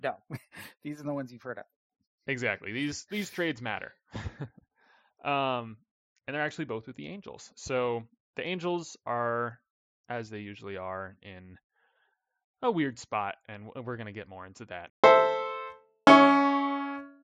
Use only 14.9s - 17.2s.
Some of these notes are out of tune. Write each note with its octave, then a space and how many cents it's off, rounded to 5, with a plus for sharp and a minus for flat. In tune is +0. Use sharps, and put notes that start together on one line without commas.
A4 +0 C5 +0 E5 +0
C#4 +15 C#5 +0 E5 -15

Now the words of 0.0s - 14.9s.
no, these are the ones you've heard of. Exactly. These these trades matter. um, and they're actually both with the Angels. So the Angels are, as they usually are, in a weird spot, and we're going to get more into that